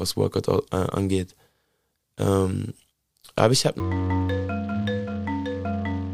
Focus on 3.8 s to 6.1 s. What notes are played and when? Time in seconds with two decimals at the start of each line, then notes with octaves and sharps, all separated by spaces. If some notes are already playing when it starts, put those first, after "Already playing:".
Already playing: F#2 E4
3.92 C#4
4.10 C#4
4.29 B4
4.49 G#3
4.69 G#2 G#3
4.87 B4
5.07 F#2 G#3
5.27 C#4
5.46 F#2 B4
5.65 G#3
5.85 C#4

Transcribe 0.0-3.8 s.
was Workout äh, angeht. Ähm, aber ich habe